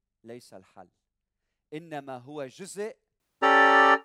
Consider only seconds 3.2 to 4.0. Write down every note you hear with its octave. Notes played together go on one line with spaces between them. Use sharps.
C#4 G4 A4 D5 A#5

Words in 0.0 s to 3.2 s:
ليس الحل إنما هو جزء